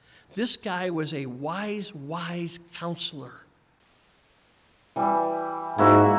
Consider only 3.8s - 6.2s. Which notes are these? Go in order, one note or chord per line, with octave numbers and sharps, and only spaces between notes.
E3 G3
G#2 A#3 E4 F#4